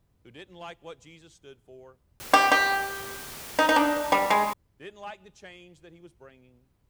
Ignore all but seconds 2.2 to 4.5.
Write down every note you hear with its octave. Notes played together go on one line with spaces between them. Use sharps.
G4
G4
D#4
D#4
D4
G3
G#3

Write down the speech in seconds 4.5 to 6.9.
didn't like the change that he was bringing,